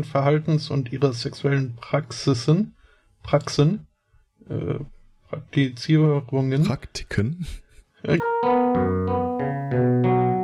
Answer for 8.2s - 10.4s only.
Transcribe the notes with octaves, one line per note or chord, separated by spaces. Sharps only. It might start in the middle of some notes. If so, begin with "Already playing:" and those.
Already playing: A#4
B3
F#2
B3
C#3
B2
F#3